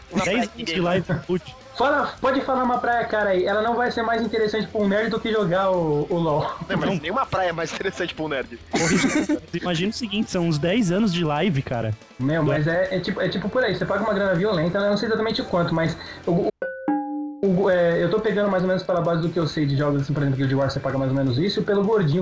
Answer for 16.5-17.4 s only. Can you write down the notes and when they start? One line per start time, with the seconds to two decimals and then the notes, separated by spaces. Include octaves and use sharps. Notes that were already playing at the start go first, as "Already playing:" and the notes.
16.62 C5
16.88 D4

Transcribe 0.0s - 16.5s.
Uma praia 10 que anos ninguém de live put. Fala, pode falar uma praia, cara aí. Ela não vai ser mais interessante pra um nerd do que jogar o, o LoL. Não, mas nenhuma praia é mais interessante pra um nerd. Imagina o seguinte, são uns 10 anos de live, cara. Meu, mas é, é tipo, é tipo por aí, você paga uma grana violenta, eu não sei exatamente o quanto, mas o,